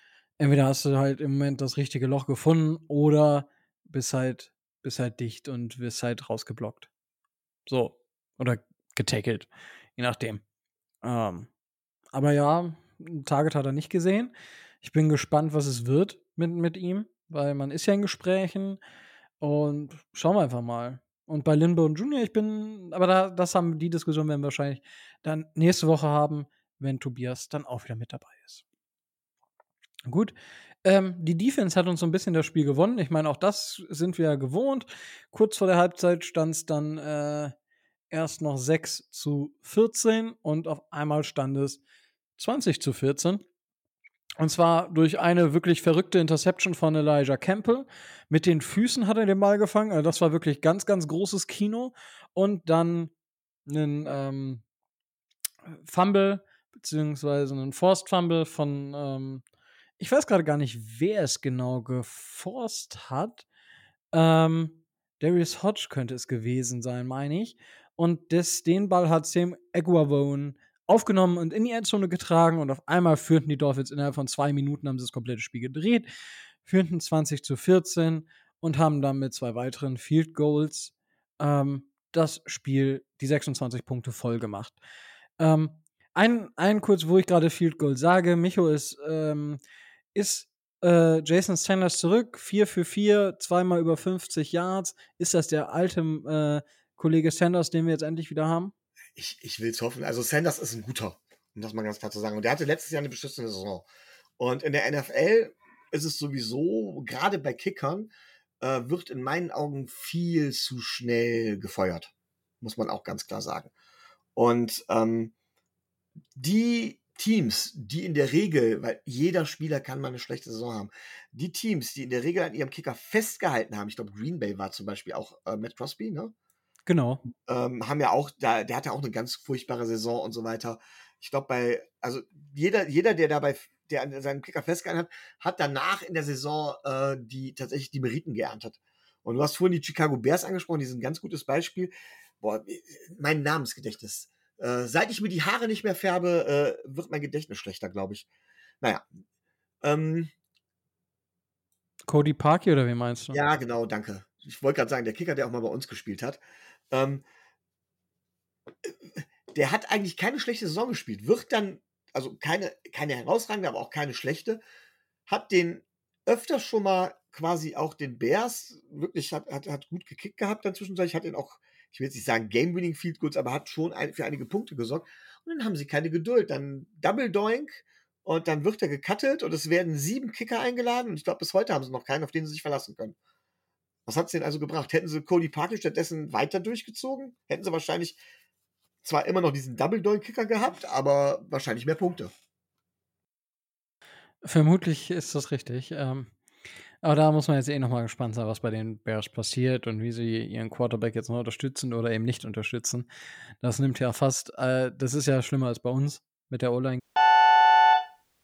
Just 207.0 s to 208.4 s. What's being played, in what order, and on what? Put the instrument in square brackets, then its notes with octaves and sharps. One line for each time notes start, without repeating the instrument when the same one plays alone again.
[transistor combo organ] F#5 A5